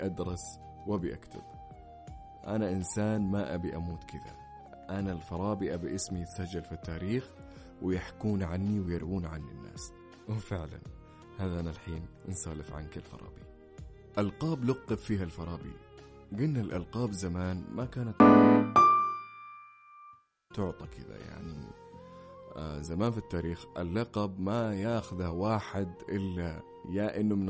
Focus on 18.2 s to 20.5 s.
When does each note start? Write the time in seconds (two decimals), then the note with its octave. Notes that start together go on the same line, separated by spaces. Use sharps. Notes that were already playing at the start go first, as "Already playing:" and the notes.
Already playing: A2 G#3 B3 D4 D6
18.76 D6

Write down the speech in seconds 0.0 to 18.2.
أدرس وأبي أكتب. أنا إنسان ما أبي أموت كذا. أنا الفارابي أبي اسمي يتسجل في التاريخ ويحكون عني ويروون عني الناس. وفعلا هذا أنا الحين نسولف عنك الفارابي ألقاب لقب فيها الفارابي قلنا الألقاب زمان ما كانت